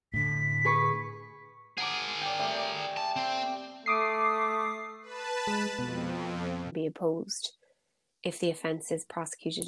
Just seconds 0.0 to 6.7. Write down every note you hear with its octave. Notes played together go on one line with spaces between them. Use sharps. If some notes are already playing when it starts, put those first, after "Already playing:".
A2 D3 B6
G#4 B4 C#6
G#4 A#4 F#5 D6
D5 G5
G3 A3 G5
A5
C4
A3 D6 D#6 C7
B4 A5
G#3
F2 B2